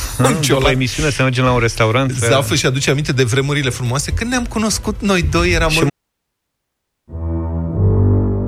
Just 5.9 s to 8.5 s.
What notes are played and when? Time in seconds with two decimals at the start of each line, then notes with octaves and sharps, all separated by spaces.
7.09 E2
7.70 G1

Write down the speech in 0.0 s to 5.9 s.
un ciolan. După emisiune să mergem la un restaurant? Zafă și aduce aminte de vremurile frumoase când ne-am cunoscut noi doi, eram și mult